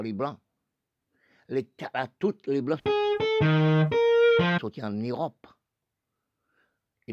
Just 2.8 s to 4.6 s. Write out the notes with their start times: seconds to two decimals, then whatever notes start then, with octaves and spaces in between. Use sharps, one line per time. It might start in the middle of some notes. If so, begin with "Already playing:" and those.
2.86 G#4
3.20 A4
3.41 D#3
3.92 A#4
4.39 F3